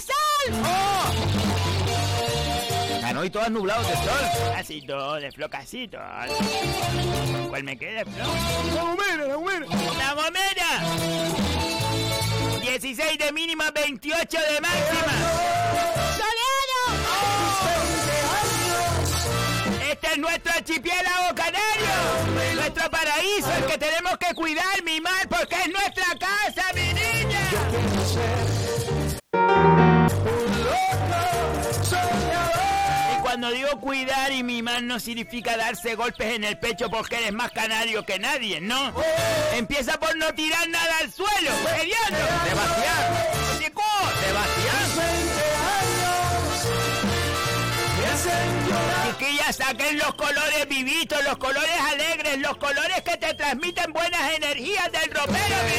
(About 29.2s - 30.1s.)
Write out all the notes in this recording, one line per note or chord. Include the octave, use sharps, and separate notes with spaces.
F#3 A#4
G4
E2
G4
A#3 F#4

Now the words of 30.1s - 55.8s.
Y cuando digo cuidar y mimar no significa darse golpes en el pecho porque eres más canario que nadie, ¿no? Empieza por no tirar nada al suelo, ¡Hediando! Sebastián. ¡Chico! Sebastián. 20 años me hacen llorar Chiquillas, saquen los colores vivitos, los colores alegres, los colores que te transmiten buenas energías del ropero, mi